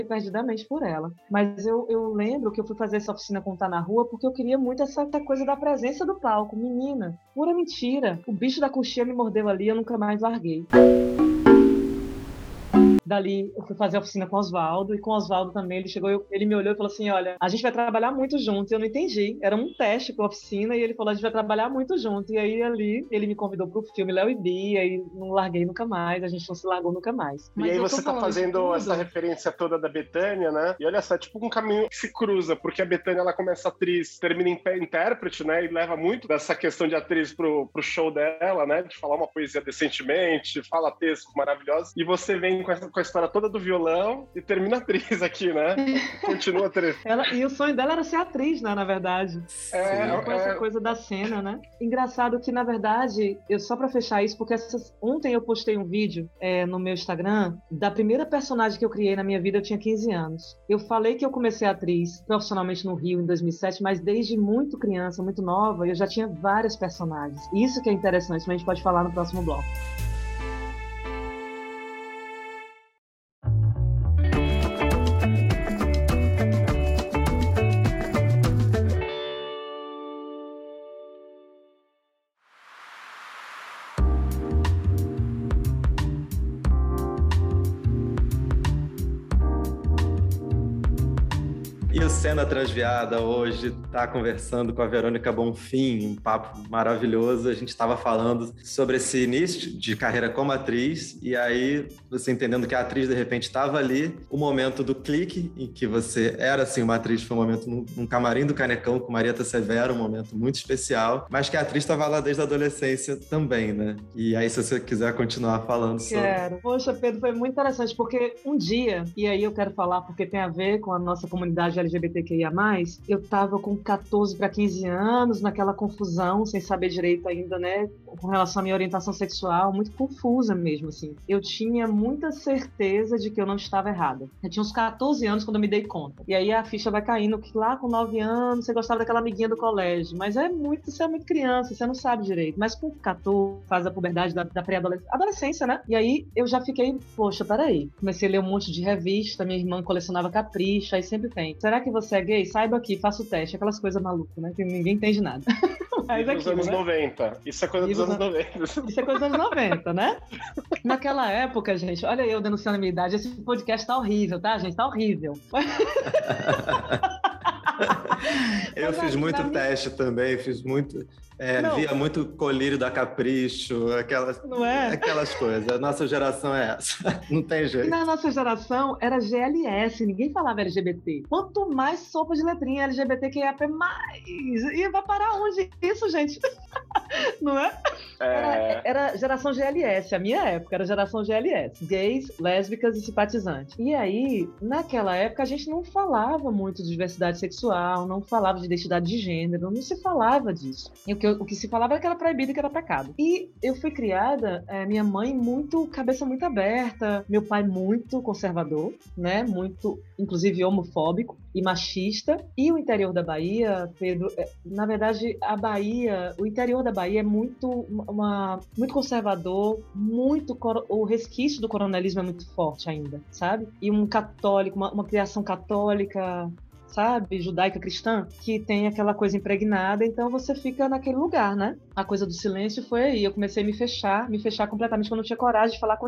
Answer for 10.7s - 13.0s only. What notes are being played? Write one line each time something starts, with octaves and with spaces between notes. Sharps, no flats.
B3 F#4 B4 C#5 E5
D#4
A#3 C4 C#4 E4 G4 A#4
G#3 C#4 F#4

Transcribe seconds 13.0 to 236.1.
Dali eu fui fazer a oficina com o Oswaldo e com o Oswaldo também. Ele chegou, ele me olhou e falou assim: Olha, a gente vai trabalhar muito junto. E eu não entendi. Era um teste com a oficina e ele falou: A gente vai trabalhar muito junto. E aí ali ele me convidou pro filme Léo e Bia e não larguei nunca mais. A gente não se largou nunca mais. Mas e aí você tá fazendo essa referência toda da Betânia, né? E olha é tipo um caminho que se cruza, porque a Betânia ela começa atriz, termina em intérprete, né? E leva muito dessa questão de atriz pro, pro show dela, né? De falar uma poesia decentemente, fala textos maravilhosos. E você vem com, essa, com a história toda do violão e termina atriz aqui, né? Continua atriz. ela, e o sonho dela era ser atriz, né? Na verdade. É, com é... essa coisa da cena, né? Engraçado que, na verdade, eu só para fechar isso, porque essas, ontem eu postei um vídeo é, no meu Instagram da primeira personagem que eu criei na minha vida, eu tinha 15 anos. Eu falei que eu comecei atriz profissionalmente no Rio em 2007, mas desde muito criança, muito nova, eu já tinha várias personagens. Isso que é interessante, mas a gente pode falar no próximo bloco. Cena Transviada hoje está conversando com a Verônica Bonfim, um papo maravilhoso. A gente estava falando sobre esse início de carreira como atriz, e aí você entendendo que a atriz de repente estava ali, o momento do clique, em que você era assim uma atriz, foi um momento num camarim do Canecão com Marieta Severo, um momento muito especial, mas que a atriz estava lá desde a adolescência também, né? E aí, se você quiser continuar falando sobre. Quero. Poxa, Pedro, foi muito interessante, porque um dia, e aí eu quero falar porque tem a ver com a nossa comunidade LGBT LGBTQIA+, eu tava com 14 para 15 anos, naquela confusão, sem saber direito ainda, né, com relação à minha orientação sexual, muito confusa mesmo, assim. Eu tinha muita certeza de que eu não estava errada. Eu tinha uns 14 anos quando eu me dei conta. E aí a ficha vai caindo que lá com 9 anos você gostava daquela amiguinha do colégio, mas é muito, você é muito criança, você não sabe direito. Mas com 14, faz a puberdade da, da pré-adolescência, né? E aí eu já fiquei, poxa, peraí. Comecei a ler um monte de revista, minha irmã colecionava capricha, aí sempre tem. Será que você é gay? Saiba aqui, faça o teste. Aquelas coisas malucas, né? Que ninguém entende nada. Mas dos anos né? 90. Isso é coisa dos anos 90. Isso é coisa dos anos 90, né? Naquela época, gente, olha eu denunciando a minha idade. Esse podcast tá horrível, tá, gente? Tá horrível. eu fiz muito teste também, fiz muito. É, via muito colírio da Capricho, aquelas, não é? aquelas coisas. A nossa geração é essa. Não tem jeito. E na nossa geração era GLS, ninguém falava LGBT. Quanto mais sopa de letrinha LGBTQIAP+. E vai parar onde isso, gente? Não é? é? Era, era, geração GLS, a minha época era geração GLS. Gays, lésbicas e simpatizantes. E aí, naquela época, a gente não falava muito de diversidade sexual, não falava de identidade de gênero, não se falava disso. E o que o que se falava era que era proibido e que era pecado. E eu fui criada, é, minha mãe muito, cabeça muito aberta, meu pai muito conservador, né? Muito, inclusive, homofóbico e machista. E o interior da Bahia, Pedro, é, na verdade, a Bahia, o interior da Bahia é muito, uma, muito conservador, muito, o resquício do coronelismo é muito forte ainda, sabe? E um católico, uma, uma criação católica sabe, judaica cristã, que tem aquela coisa impregnada, então você fica naquele lugar, né? A coisa do silêncio foi aí. Eu comecei a me fechar, me fechar completamente, quando não tinha coragem de falar com